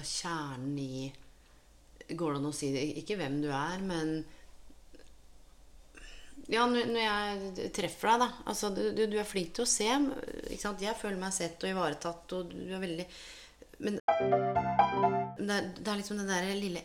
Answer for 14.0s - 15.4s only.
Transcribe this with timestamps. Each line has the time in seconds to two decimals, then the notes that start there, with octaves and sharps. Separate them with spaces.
14.08 E5 G5
14.20 C3 G3
14.31 D5 F5
14.55 C2 F5 A5
14.79 G5 B5
14.92 C3 G3 B5
15.03 F5 A5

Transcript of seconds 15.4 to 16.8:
det er, det er liksom det der lille